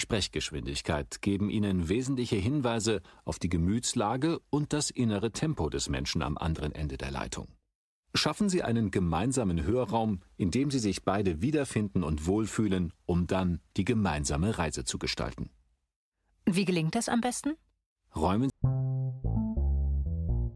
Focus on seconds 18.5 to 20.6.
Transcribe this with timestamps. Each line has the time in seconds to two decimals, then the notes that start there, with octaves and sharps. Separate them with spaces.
18.64 C3
19.24 A1
19.36 A3
19.56 C#2
20.06 E2
20.29 A#1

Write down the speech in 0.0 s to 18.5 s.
Sprechgeschwindigkeit geben Ihnen wesentliche Hinweise auf die Gemütslage und das innere Tempo des Menschen am anderen Ende der Leitung. Schaffen Sie einen gemeinsamen Hörraum, in dem Sie sich beide wiederfinden und wohlfühlen, um dann die gemeinsame Reise zu gestalten. Wie gelingt das am besten? Räumen